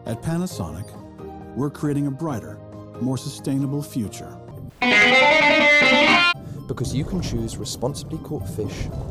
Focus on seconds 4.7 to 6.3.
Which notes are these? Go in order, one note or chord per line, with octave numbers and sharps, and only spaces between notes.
B3
G#3
B3
C4
D4
D#4
D4
D#4
D4
C4
D4
D#4 G4
F4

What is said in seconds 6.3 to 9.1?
because you can choose responsibly caught fish